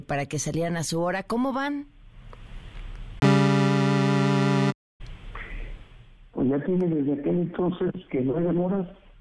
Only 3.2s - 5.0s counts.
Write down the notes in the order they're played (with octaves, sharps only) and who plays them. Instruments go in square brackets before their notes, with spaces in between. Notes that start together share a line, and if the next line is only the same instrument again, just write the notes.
[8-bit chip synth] C#3 G3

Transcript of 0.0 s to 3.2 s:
para que salieran a su hora, ¿cómo van?